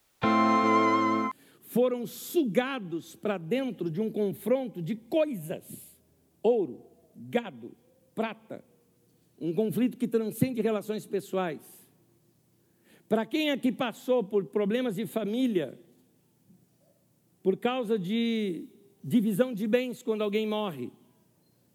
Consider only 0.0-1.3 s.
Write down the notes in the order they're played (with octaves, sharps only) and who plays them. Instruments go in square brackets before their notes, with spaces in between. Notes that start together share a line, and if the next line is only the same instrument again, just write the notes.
[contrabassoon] A2 [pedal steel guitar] A3 C4 F4 [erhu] C6
[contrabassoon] A2